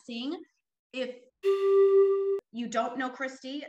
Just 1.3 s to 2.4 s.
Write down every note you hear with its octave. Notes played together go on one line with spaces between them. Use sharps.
G4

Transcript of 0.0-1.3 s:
sing. If